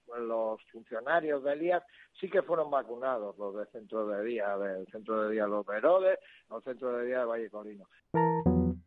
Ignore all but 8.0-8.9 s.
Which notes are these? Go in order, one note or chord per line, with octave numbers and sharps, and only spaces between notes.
E3 A#4 A5 A#5
E2 F3 F#3 B3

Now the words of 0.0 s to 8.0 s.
los funcionarios de Elías, sí que fueron vacunados los de centro de día, del centro de día Los Verodes, o centro de día de Valle Colino.